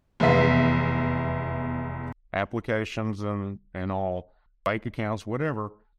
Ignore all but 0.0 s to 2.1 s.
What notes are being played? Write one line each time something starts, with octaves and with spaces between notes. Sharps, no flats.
F1 E2 B3 E5 B6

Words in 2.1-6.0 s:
applications and, and all bank accounts, whatever